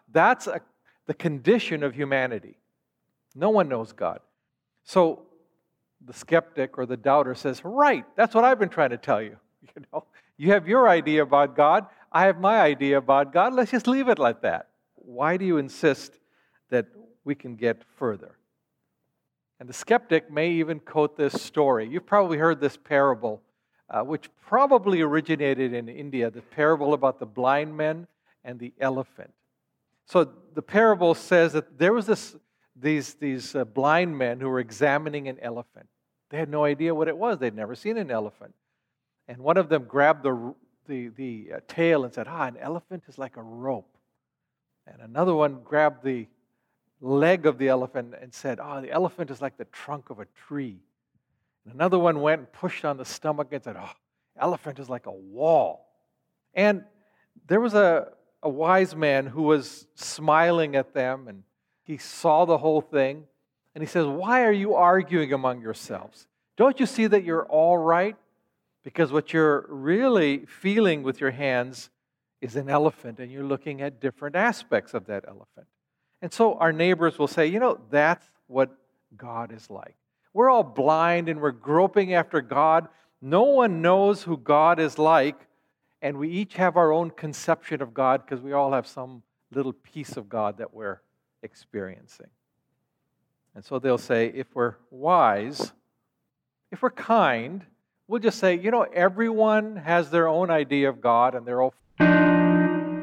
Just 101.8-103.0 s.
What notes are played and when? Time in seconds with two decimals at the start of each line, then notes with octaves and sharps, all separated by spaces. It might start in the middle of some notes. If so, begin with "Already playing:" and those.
102.00 F3 D4 D#4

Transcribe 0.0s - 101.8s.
That's a, the condition of humanity. No one knows God. So the skeptic or the doubter says, Right, that's what I've been trying to tell you. You know, you have your idea about God, I have my idea about God. Let's just leave it like that. Why do you insist that we can get further? And the skeptic may even quote this story. You've probably heard this parable, uh, which probably originated in India the parable about the blind men and the elephant. So the parable says that there was this, these, these uh, blind men who were examining an elephant. They had no idea what it was. They'd never seen an elephant. And one of them grabbed the, the, the uh, tail and said, Ah, an elephant is like a rope. And another one grabbed the leg of the elephant and said, Ah, the elephant is like the trunk of a tree. And another one went and pushed on the stomach and said, Oh, elephant is like a wall. And there was a, a wise man who was smiling at them and he saw the whole thing and he says, Why are you arguing among yourselves? Don't you see that you're all right? Because what you're really feeling with your hands is an elephant, and you're looking at different aspects of that elephant. And so our neighbors will say, You know, that's what God is like. We're all blind and we're groping after God. No one knows who God is like, and we each have our own conception of God because we all have some little piece of God that we're experiencing. And so they'll say, if we're wise, if we're kind, we'll just say, you know, everyone has their own idea of God and they're all